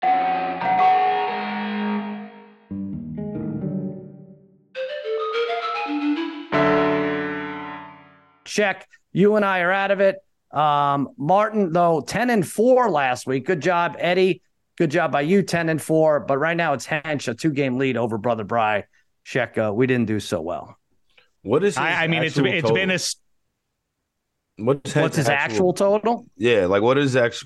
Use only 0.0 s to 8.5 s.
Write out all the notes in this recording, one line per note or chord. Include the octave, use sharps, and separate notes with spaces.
F2 C#4 F#5
F#2 C3 F#5 A#5
G#4 A#4 F#5 C#6
G#3 A#4
G2
D#2
G#3
D#1 B1 A2 D#3
D3 F#3 G3
C5
D5
A4
D#6
A#4
F5
E6
G#5
D4
D4
E4
F#2 D3 E5